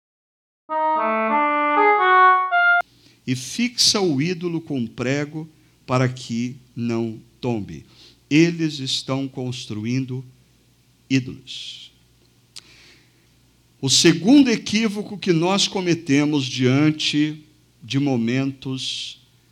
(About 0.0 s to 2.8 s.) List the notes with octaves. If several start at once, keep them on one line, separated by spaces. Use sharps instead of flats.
D#4
A3
D4
G#4
F#4
F5